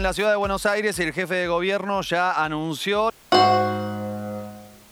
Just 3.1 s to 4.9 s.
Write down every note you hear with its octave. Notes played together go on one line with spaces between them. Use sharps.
G#2 F#4 C5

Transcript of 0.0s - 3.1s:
la ciudad de Buenos Aires y el jefe de gobierno ya anunció